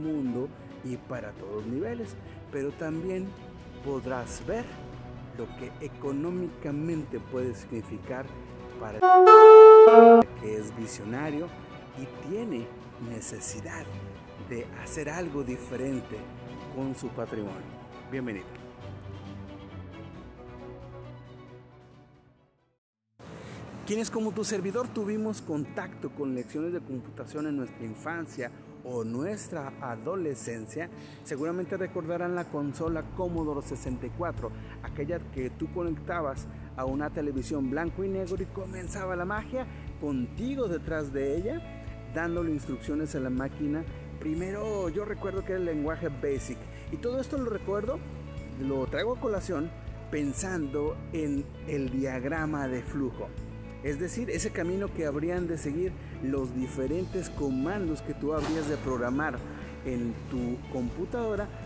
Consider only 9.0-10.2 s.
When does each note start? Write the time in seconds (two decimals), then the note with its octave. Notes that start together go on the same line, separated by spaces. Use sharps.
9.02 F#4
9.27 A4
9.87 A#3